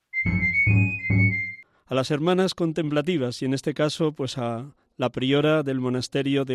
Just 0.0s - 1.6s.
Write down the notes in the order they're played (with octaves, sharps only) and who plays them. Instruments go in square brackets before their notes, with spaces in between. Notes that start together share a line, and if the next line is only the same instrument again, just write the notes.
[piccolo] C7
[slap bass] G#1 F#2 F3 [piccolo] C#7
[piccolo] C7
C#7
[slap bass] G#2 F#3 C#4 [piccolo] D#7
[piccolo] C7
[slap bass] G#2 F#3 C#4 [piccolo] C#7
[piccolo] C7